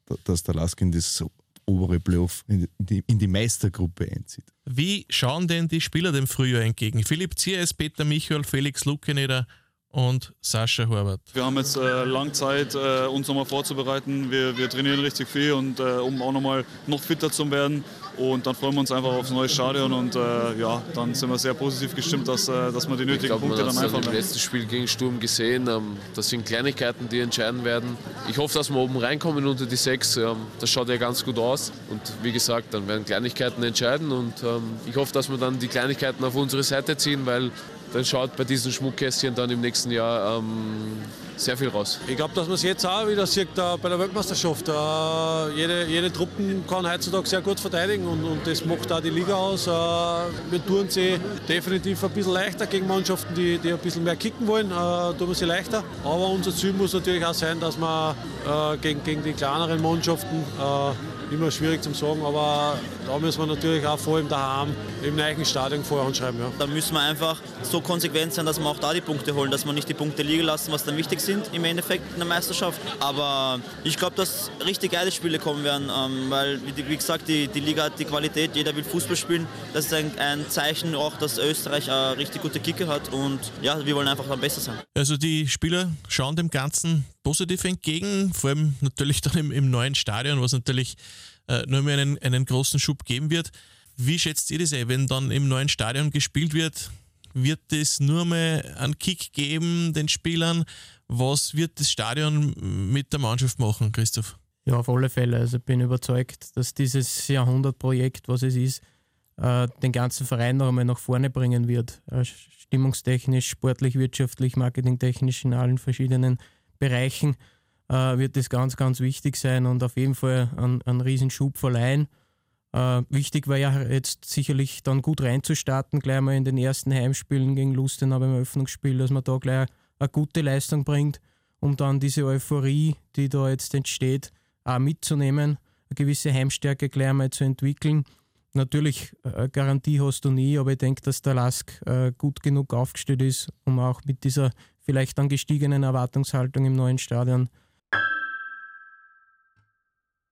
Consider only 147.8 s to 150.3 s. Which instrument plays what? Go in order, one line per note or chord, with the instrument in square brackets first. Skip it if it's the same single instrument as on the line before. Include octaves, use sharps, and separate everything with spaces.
[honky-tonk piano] E6 G6 G#6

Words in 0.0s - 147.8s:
dass der Lask in das obere Playoff, in die, in die Meistergruppe einzieht. Wie schauen denn die Spieler dem Frühjahr entgegen? Philipp Zieres, Peter Michael, Felix Lukeneder und Sascha Horvath. Wir haben jetzt äh, lange Zeit, äh, uns nochmal vorzubereiten. Wir, wir trainieren richtig viel und äh, um auch nochmal noch fitter zu werden. Und dann freuen wir uns einfach aufs neue Stadion und äh, ja, dann sind wir sehr positiv gestimmt, dass, äh, dass wir die nötigen glaub, Punkte dann einfach haben. im letzten Spiel gegen Sturm gesehen. Ähm, das sind Kleinigkeiten, die entscheiden werden. Ich hoffe, dass wir oben reinkommen unter die sechs. Ähm, das schaut ja ganz gut aus. Und wie gesagt, dann werden Kleinigkeiten entscheiden. Und ähm, ich hoffe, dass wir dann die Kleinigkeiten auf unsere Seite ziehen, weil dann schaut bei diesen Schmuckkästchen dann im nächsten Jahr ähm, sehr viel raus. Ich glaube, dass man es jetzt auch wieder sieht äh, bei der Weltmeisterschaft. Äh, jede, jede Truppe kann heutzutage sehr gut verteidigen und, und das macht auch die Liga aus. Äh, wir tun sie definitiv ein bisschen leichter gegen Mannschaften, die, die ein bisschen mehr kicken wollen, äh, tun wir sie leichter. Aber unser Ziel muss natürlich auch sein, dass wir äh, gegen, gegen die kleineren Mannschaften äh, immer schwierig zu sagen, aber da müssen wir natürlich auch vor allem daheim im neuen Stadion vorher anschreiben. Ja. Da müssen wir einfach so konsequent sein, dass wir auch da die Punkte holen, dass wir nicht die Punkte liegen lassen, was dann wichtig sind im Endeffekt in der Meisterschaft. Aber ich glaube, dass richtig geile Spiele kommen werden, ähm, weil, wie, gesagt, die, die Liga hat die Qualität, jeder will Fußball spielen. Das ist ein, ein Zeichen auch, dass Österreich eine richtig gute Kicker hat und ja, wir wollen einfach am besser sein. Also die Spieler schauen dem Ganzen positiv entgegen, vor allem natürlich dann im, im neuen Stadion, was natürlich äh, nur mehr einen, einen großen Schub geben wird. Wie schätzt ihr das ein, wenn dann im neuen Stadion gespielt wird? Wird es nur mehr einen Kick geben den Spielern? Was wird das Stadion mit der Mannschaft machen, Christoph? Ja, auf alle Fälle. Also ich bin überzeugt, dass dieses Jahrhundertprojekt, was es ist, äh, den ganzen Verein noch einmal nach vorne bringen wird. Äh, stimmungstechnisch, sportlich, wirtschaftlich, marketingtechnisch in allen verschiedenen Bereichen äh, wird das ganz, ganz wichtig sein und auf jeden Fall einen, einen Riesenschub verleihen. Äh, wichtig war ja jetzt sicherlich dann gut reinzustarten, gleich mal in den ersten Heimspielen gegen Lustenau beim Eröffnungsspiel, dass man da gleich eine gute Leistung bringt, um dann diese Euphorie, die da jetzt entsteht, auch mitzunehmen, eine gewisse Heimstärke gleich mal zu entwickeln. Natürlich, äh, Garantie hast du nie, aber ich denke, dass der Lask äh, gut genug aufgestellt ist, um auch mit dieser vielleicht dann gestiegenen Erwartungshaltung im neuen Stadion